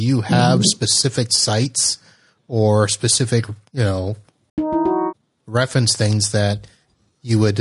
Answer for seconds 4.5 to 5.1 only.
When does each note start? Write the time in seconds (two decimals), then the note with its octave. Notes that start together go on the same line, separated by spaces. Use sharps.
4.58 D#4
4.73 E4
4.85 F#4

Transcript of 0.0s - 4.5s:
you have mm-hmm. specific sites or specific you know